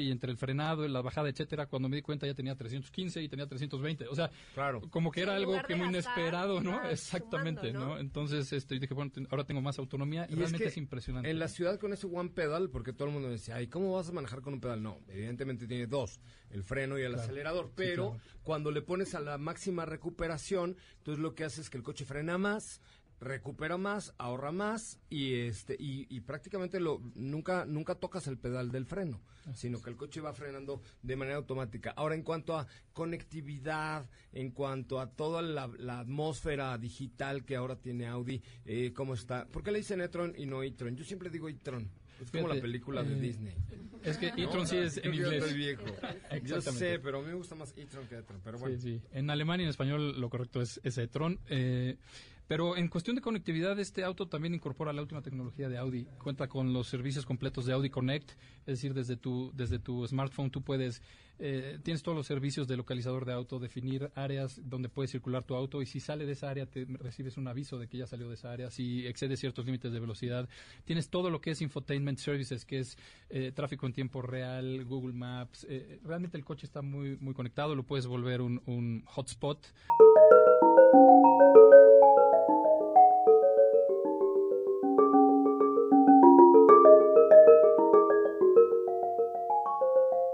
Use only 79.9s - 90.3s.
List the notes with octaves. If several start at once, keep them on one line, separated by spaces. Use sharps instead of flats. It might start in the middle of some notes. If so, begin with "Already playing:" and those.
Already playing: A#5
A4
D#5
B4
B4
E4
C5
C#4
F#5
A#5
C#5
A4
C#5
A4
G#5
B4
E5
D#4
D#5
G#4
F#5
F#5
A4
C#5
C#5
A#4
G4
D#4
G4
G4
B4
G4
C#4
G#4
C#4
G#4
G#4
G#4
A#4
C#4
C#4
F4
F4
A4
G#4
D#5
G#4
A#4
D#5
A#4
G#4
E4
G#4
D5
D5
F#4
A#4
A#4
F5
F5
A#4
F5
G#5
C#6
C5
C5
F5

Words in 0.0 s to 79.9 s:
y entre el frenado, la bajada, etcétera, cuando me di cuenta ya tenía 315 y tenía 320. O sea, claro. como que era algo que muy inesperado, ¿no? Exactamente, sumando, ¿no? ¿no? Entonces, este, dije, bueno, ahora tengo más autonomía y, y realmente es, es, impresionante. En la ciudad con ese one pedal, porque todo el mundo me decía, ay, ¿cómo vas a manejar con un pedal? No, evidentemente tiene dos, el freno y el Claro. acelerador, pero Sí, claro. cuando le pones a la máxima recuperación, entonces lo que hace es que el coche frena más, recupera más, ahorra más y este y, y prácticamente lo nunca nunca tocas el pedal del freno, sino que el coche va frenando de manera automática. Ahora en cuanto a conectividad, en cuanto a toda la, la atmósfera digital que ahora tiene Audi, eh, cómo está. ¿Por qué le dicen e-tron y no e-tron? Yo siempre digo e-tron. Es como Fíjate, la película de eh, Disney. Es que ¿no? e-tron sí es en yo inglés. estoy viejo. Yo sé, pero a mí me gusta más e-tron que e-tron. Pero bueno. Sí, sí. En alemán y en español lo correcto es, es e-tron. eh, pero en cuestión de conectividad, este auto también incorpora la última tecnología de Audi. Cuenta con los servicios completos de Audi Connect, es decir, desde tu, desde tu smartphone tú puedes, eh, tienes todos los servicios de localizador de auto, definir áreas donde puede circular tu auto y si sale de esa área te recibes un aviso de que ya salió de esa área, si excede ciertos límites de velocidad. Tienes todo lo que es infotainment services, que es eh, tráfico en tiempo real, Google Maps. eh, realmente el coche está muy, muy conectado, lo puedes volver un, un hotspot.